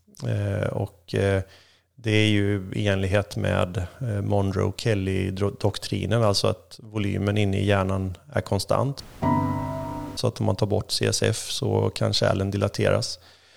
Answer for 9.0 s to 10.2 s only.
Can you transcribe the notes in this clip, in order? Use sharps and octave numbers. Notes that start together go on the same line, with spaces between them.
G1 G2 C3 A#5 B5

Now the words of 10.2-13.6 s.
Så att om man tar bort CSF så kan kärlen dilateras.